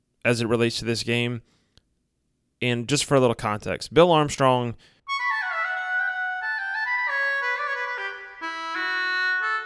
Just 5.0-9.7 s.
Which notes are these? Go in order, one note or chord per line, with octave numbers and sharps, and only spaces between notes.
C#6
B5
A5
F#5
E5
F#5
F#5
G5
F#5
A5
G5
A5
B5
B5
C#5
B4
D5
C#5
B4
B4
G4
E4
F#4
A4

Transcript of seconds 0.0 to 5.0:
as it relates to this game and just for a little context, Bill Armstrong